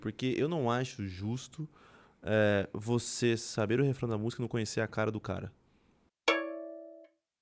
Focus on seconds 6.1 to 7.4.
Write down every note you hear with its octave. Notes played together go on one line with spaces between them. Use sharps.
E4 C#5 D5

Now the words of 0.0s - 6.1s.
Porque eu não acho justo é, você saber o refrão da música e não conhecer a cara do cara.